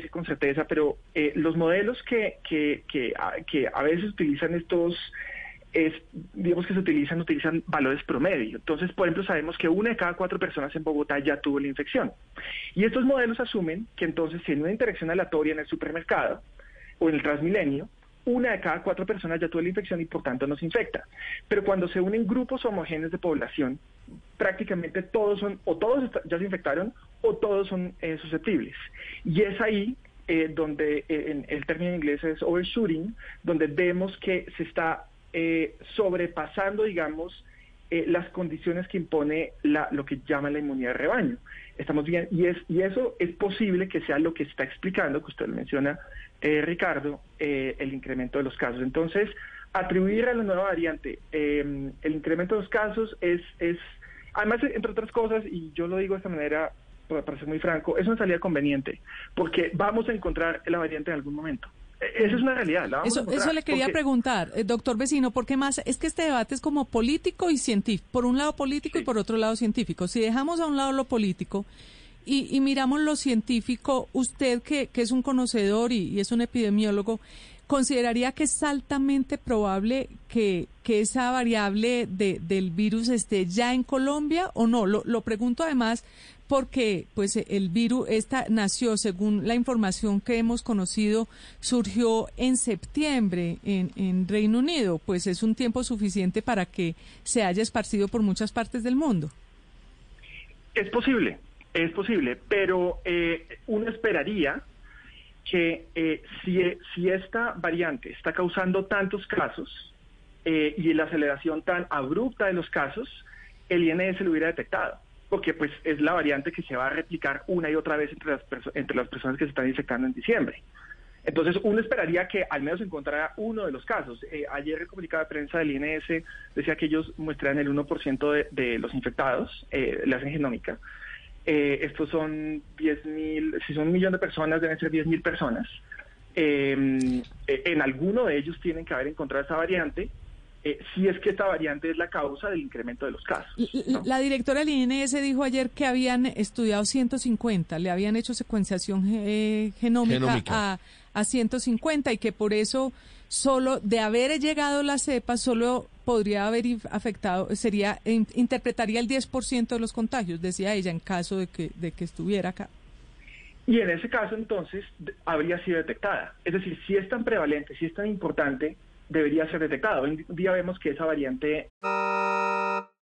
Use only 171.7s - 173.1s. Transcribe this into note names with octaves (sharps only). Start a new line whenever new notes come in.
G3 A#4 D#6 E6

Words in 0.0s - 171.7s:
decir con certeza, pero eh, los modelos que, que, que, que a veces utilizan estos es, digamos que se utilizan, utilizan valores promedio. Entonces, por ejemplo, sabemos que una de cada cuatro personas en Bogotá ya tuvo la infección. Y estos modelos asumen que entonces, si en una interacción aleatoria en el supermercado o en el Transmilenio, una de cada cuatro personas ya tuvo la infección y por tanto nos infecta. Pero cuando se unen grupos homogéneos de población, prácticamente todos son, o todos ya se infectaron, o todos son eh, susceptibles. Y es ahí eh, donde eh, el término en inglés es overshooting, donde vemos que se está eh, sobrepasando, digamos, eh, las condiciones que impone la, lo que llama la inmunidad de rebaño. Estamos bien, y, es, y eso es posible que sea lo que está explicando, que usted menciona, eh, Ricardo, el incremento de los casos. Entonces, atribuir a la nueva variante el incremento de los casos es, es, además, entre otras cosas, y yo lo digo de esta manera, para ser muy franco, es una salida conveniente, porque vamos a encontrar la variante en algún momento. Esa es una realidad. eso, eso le quería preguntar, eh, doctor Vecino, ¿por qué más? Es que este debate es como político y científico. Por un lado político y por otro lado científico. Si dejamos a un lado lo político y, miramos lo científico, usted que, que es un conocedor y, es un epidemiólogo, ¿consideraría que es altamente probable que, que esa variable de, del virus esté ya en Colombia o no? Lo, lo pregunto además porque pues el virus esta nació según la información que hemos conocido surgió en septiembre en, en Reino Unido pues es un tiempo suficiente para que se haya esparcido por muchas partes del mundo es posible es posible pero eh, uno esperaría que eh, si, si esta variante está causando tantos casos eh, y la aceleración tan abrupta de los casos el INS lo hubiera detectado porque pues es la variante que se va a replicar una y otra vez entre las, entre las personas que se están infectando en diciembre. Entonces, uno esperaría que al menos encontrara uno de los casos. Eh, ayer el comunicado de prensa del INS decía que ellos muestran el 1% de, de, los infectados, eh, la hacen genómica. Eh, estos son 10 mil, si son un millón de personas, deben ser 10 mil personas. Eh, en alguno de ellos tienen que haber encontrado esa variante eh, si es que esta variante es la causa del incremento de los casos. La directora del INS dijo ayer que habían estudiado 150, le habían hecho secuenciación eh, genómica, A, a 150 y que por eso solo de haber llegado la cepa solo podría haber afectado, sería interpretaría el 10% de los contagios, decía ella, en caso de que, de que estuviera acá. Y en ese caso entonces habría sido detectada. Es decir, si es tan prevalente, si es tan importante, debería ser detectado. Hoy día vemos que esa variante